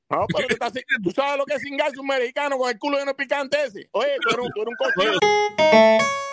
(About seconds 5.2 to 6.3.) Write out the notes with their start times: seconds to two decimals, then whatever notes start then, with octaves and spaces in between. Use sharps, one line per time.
5.22 G#4
5.59 D#4
5.72 A3
5.99 C#5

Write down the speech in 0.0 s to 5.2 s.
No, pero te está haci- tú sabes lo que es cingarse un mexicano con el culo lleno de picante ese. Oye, tú eres un, tú eres un cochino.